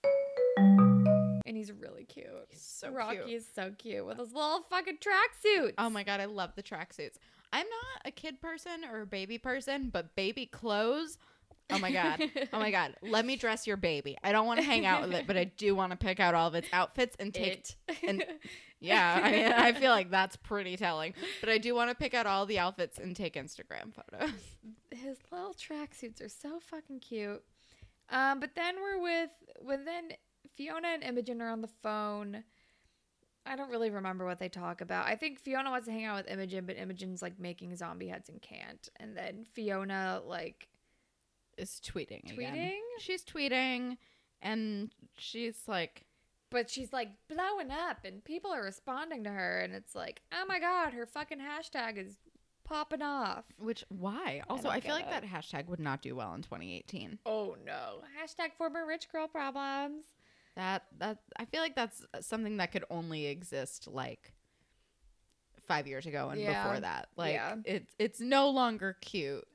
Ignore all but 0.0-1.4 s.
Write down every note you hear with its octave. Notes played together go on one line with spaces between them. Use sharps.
C#5
B4
G3
B2
D#5